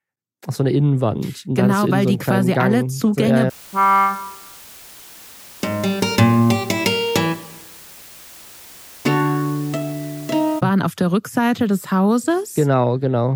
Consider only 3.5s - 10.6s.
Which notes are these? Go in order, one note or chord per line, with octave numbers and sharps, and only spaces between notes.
G3
G#2
G3
A#4
A#2
G4
E4
A#4
E3
D3 F#4 A4 C#5
E5
D#4 E5